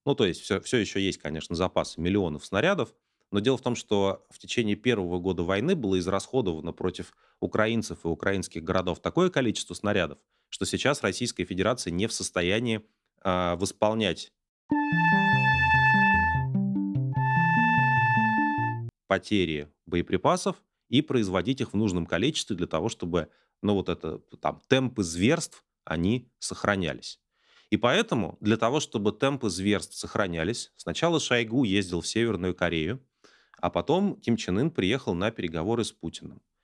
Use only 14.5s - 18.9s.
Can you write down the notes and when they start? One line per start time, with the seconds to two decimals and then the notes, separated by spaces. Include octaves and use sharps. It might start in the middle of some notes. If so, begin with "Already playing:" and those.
14.71 D4 A5
14.92 E3
15.12 G3
15.33 C3
15.53 E2
15.74 C3
15.94 G3
16.14 E2
16.34 C3
16.54 G3
16.75 D4
16.95 C3
17.15 C3 A5
17.36 E3
17.57 A#3
17.77 C3
17.97 A#2
18.17 A3
18.38 D4
18.58 A#2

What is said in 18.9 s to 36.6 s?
потери боеприпасов и производить их в нужном количестве для того, чтобы ну, вот это, там, темпы зверств, они сохранялись. И поэтому для того, чтобы темпы зверств сохранялись, сначала Шойгу ездил в Северную Корею, а потом Ким Чен Ын приехал на переговоры с Путиным.